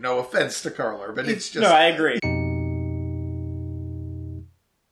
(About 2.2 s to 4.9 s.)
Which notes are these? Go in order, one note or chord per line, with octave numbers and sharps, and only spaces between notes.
F2 B2 D#4 G4 C#7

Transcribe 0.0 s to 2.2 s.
No offense to Carl Urban. It's just No, I agree.